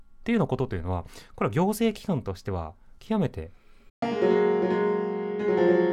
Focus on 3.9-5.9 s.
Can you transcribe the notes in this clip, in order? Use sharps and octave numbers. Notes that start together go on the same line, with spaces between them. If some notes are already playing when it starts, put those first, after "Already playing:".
A#3
G#3
F#3
G#3
F#3
G#3
G#3
F#3
F3
F#3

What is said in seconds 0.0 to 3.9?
ていうようなことというのはこれは行政機関としては極めて